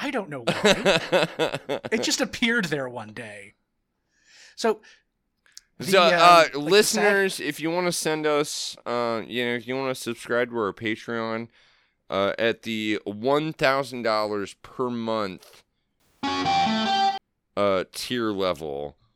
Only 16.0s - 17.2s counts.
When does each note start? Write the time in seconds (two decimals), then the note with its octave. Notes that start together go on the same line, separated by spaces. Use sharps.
16.24 C#4 F#4
16.45 F3 G5
16.66 A3
16.86 G4 G5